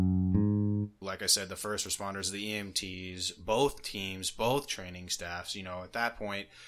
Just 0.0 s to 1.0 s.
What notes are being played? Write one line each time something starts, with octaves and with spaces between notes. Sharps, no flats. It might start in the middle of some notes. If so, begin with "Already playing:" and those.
Already playing: F#2
G#2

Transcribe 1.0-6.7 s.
like I said, the first responders, the EMTs, both teams, both training staffs. You know, at that point,